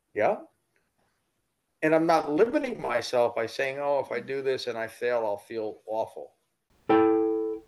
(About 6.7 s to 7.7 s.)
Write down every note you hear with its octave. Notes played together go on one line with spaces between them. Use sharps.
E4 A4 C#5 G5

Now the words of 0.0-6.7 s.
Yeah. And I'm not limiting myself by saying, oh, if I do this and I fail, I'll feel awful.